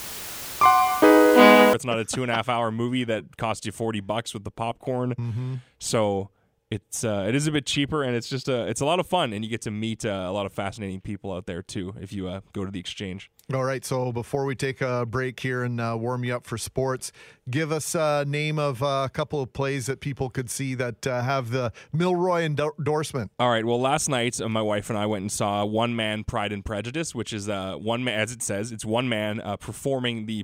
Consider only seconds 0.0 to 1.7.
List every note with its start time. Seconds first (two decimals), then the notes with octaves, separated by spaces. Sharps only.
0.61 F#5 C6 D6
1.02 D#4 G#4 B4
1.34 G#3 B3